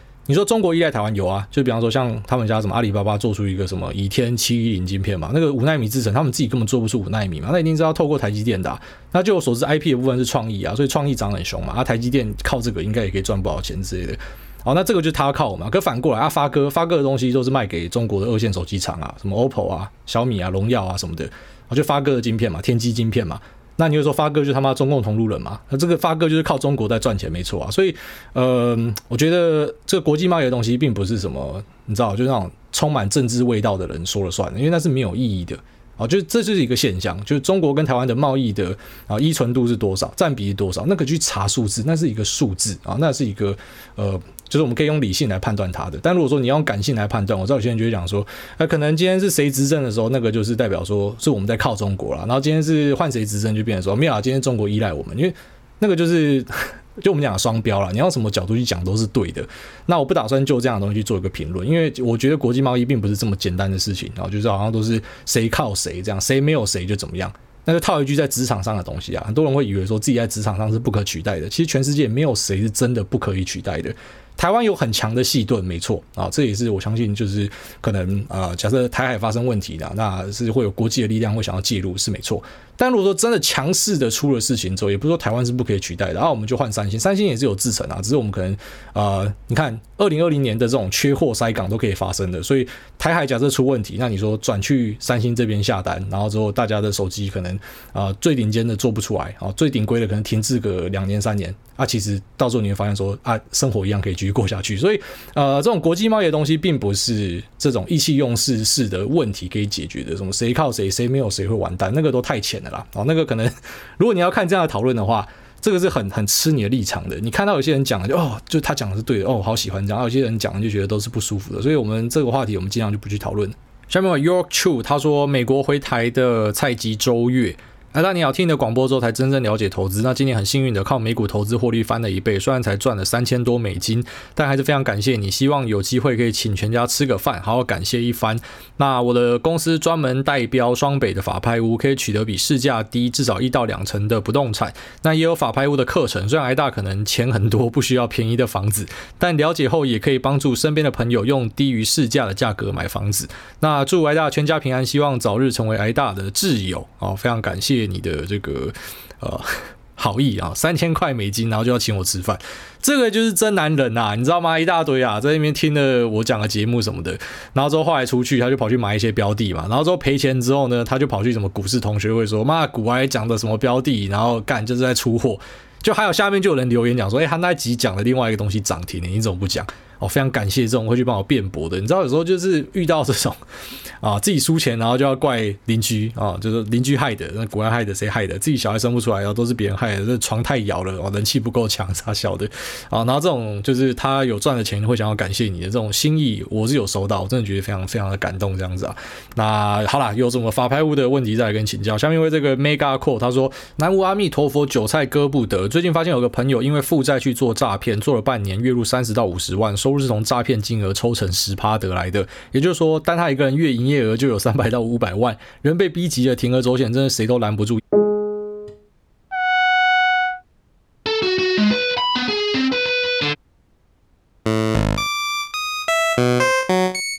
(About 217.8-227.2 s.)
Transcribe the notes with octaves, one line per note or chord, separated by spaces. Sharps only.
G#3
F#5
A4
F#4
F#4
G#3
B4
B5
B3
G#4
C4
B4
B4
D3
A2
G#1
D6
D#6
E5
B2
C5
F#3
C#7